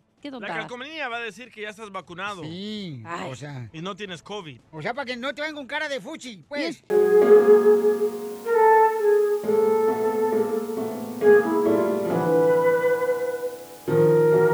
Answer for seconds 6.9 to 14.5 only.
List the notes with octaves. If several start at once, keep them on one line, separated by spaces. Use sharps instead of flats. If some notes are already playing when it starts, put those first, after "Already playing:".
Already playing: F#3 G#3 G#4
G#3 A#3
A#4
A4
G#4
G#3 A#3 A4
A3 B3
G#3 A#3
A3 B3
G#3 A#3 G#4
E4
G3 A3 F4
F3
D3 E3 B4
D#3 F3 A#4
E3 F#3